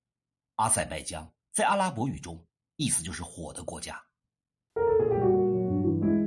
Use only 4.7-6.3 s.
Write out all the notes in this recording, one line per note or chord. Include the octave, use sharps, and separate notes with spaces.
A#4
A4
A#2 G#4
G4
G3 F#4
A#2
F#3
G2
E3
G#3 E4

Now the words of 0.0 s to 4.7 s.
阿塞拜疆在阿拉伯语中意思就是“火的国家”。